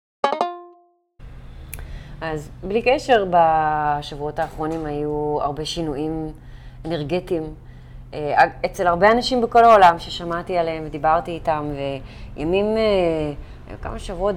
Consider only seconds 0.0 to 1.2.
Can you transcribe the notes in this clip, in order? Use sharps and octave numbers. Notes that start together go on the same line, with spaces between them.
C#4
D#4
F4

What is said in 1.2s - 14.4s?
אז בלי קשר, בשבועות האחרונים היו הרבה שינויים אנרגטיים. אה, אצל הרבה אנשים בכל העולם ששמעתי עליהם ודיברתי איתם, וימים היו כמה שבועות